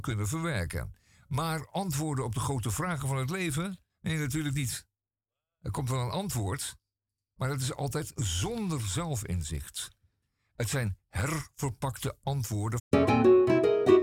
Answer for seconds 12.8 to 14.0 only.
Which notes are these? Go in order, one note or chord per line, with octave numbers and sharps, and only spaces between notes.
F2 C3 C#4 G#4 A4 D5
D#2 A#2 C4 A4 G5 G#5
F#4 C#5
C3 E4
G#4 A#4 D#5
E4 F#4 G4 D#5 F#5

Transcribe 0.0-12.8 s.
kunnen verwerken. Maar antwoorden op de grote vragen van het leven? Nee, natuurlijk niet. Er komt wel een antwoord, maar het is altijd zonder zelfinzicht. Het zijn herverpakte antwoorden